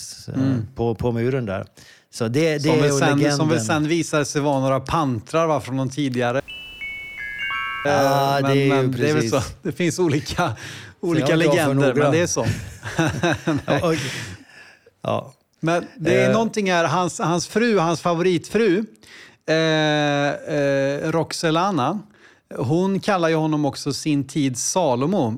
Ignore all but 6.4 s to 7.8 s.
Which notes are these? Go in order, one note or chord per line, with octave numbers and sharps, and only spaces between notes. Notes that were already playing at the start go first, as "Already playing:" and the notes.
E7 F#7
C#7
G#6 A6 C7
G6 C#7 F7
C#6 E6 G6 D7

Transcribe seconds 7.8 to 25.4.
Ja, men, det, men det, är väl så. det finns olika, olika legender, men det är så. ja. Men det är uh, någonting här, hans, hans fru, hans favoritfru, eh, eh, Roxelana, hon kallar ju honom också sin tids Salomo.